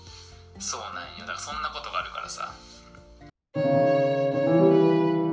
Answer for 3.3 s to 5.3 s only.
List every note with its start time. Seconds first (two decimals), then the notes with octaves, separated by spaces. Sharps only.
3.55 D#3 C#5
3.64 C#3
3.73 D#3
4.32 D#3 C#5
4.46 E3
4.59 G3
4.71 B4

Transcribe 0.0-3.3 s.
そうなんよ。だからそんなことがあるからさ